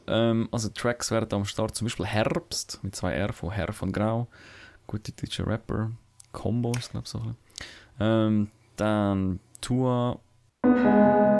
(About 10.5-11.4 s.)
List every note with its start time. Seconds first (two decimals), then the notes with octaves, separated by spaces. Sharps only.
10.64 B3
10.85 G#3
11.06 G#3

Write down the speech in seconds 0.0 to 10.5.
Ähm, also Tracks werden am Start zum Beispiel Herbst mit zwei R von Herr von Grau. Gute deutsche Rapper. Combos, glaube ich so. Ähm, dann Tua,